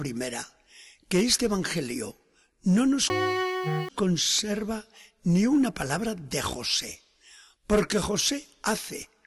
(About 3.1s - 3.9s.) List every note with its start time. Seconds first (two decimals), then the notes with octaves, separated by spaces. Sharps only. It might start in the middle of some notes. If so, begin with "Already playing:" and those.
Already playing: G#2 F#4
3.65 D#3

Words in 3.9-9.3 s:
conserva ni una palabra de José, porque José hace,